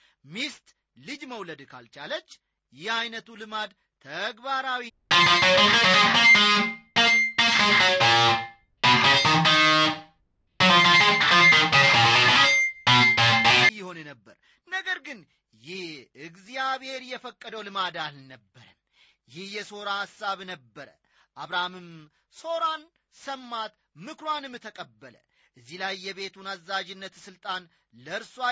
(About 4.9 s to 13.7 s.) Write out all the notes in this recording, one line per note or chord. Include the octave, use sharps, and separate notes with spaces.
F3
F3
F#3
G#3
A#3
F#3
G#3
A#3
G#3
A#3
A#3
G#3
F#3
A#2
B2
C#3
D#3
D#3
F#3
F3
F3
G#3
F3
D#3
C#3
A#2
A#2
B2
B2
C#3
B2
A#2
A#2
B2